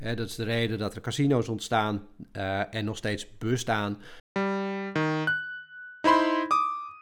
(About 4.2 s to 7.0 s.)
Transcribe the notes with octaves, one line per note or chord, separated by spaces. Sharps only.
G3
D#3
F#6
D#4 E4 C5 B5 C6
D6 D#6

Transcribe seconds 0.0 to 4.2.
Dat is de reden dat er casino's ontstaan uh, en nog steeds bestaan.